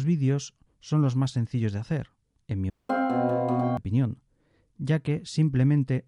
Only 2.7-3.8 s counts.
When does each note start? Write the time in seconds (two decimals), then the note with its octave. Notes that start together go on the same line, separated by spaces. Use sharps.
2.89 C4 F5
3.10 B2
3.29 B2
3.48 B2
3.59 G5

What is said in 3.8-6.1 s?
opinión, ya que simplemente